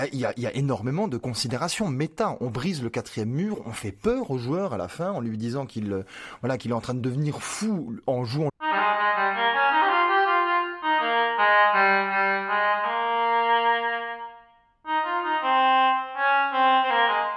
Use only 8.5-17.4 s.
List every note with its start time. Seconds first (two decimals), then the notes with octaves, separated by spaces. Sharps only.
8.62 D#4
8.72 G3
8.79 G#3
8.97 G#3
9.16 G3
9.35 A#3
9.54 C#4
9.71 D#4
9.82 G4
9.90 F4
10.09 G4
10.26 F4
10.46 F4
10.83 D#4
11.00 A#3
11.38 G#3
11.74 G3
12.10 G3
12.48 G#3
12.75 G#3
12.85 A#3
14.87 D#4
15.05 F4
15.24 D#4
15.43 C4
16.17 C#4
16.53 C4
16.84 C4
16.91 A#3
17.08 G#3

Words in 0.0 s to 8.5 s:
a, y, a, il y a énormément de considérations méta. On brise le quatrième mur, on fait peur au joueur à la fin en lui disant qu'il euh, voilà qu'il est en train de devenir fou en jouant